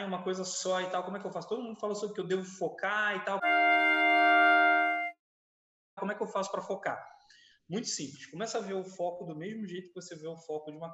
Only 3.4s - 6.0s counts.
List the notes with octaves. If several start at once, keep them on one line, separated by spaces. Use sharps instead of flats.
D#4 G4 F5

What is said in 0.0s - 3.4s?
em uma coisa só e tal? Como é que eu faço? Todo mundo fala sobre que eu devo focar e tal.